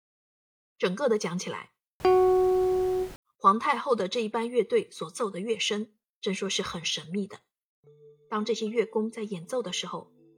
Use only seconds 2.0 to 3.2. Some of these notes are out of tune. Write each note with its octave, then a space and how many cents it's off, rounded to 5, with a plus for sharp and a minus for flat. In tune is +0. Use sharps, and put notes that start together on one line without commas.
F#4 +0 F#5 +0